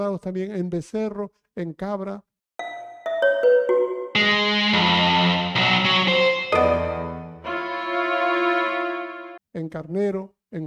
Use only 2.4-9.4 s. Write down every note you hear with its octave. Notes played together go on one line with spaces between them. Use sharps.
F5
E5
C#5
B4
F#4
G#3
F2
B1 F#3
F#3
C5
E2 A4 B4 D5 D#5 F#5
E4 F4 C#5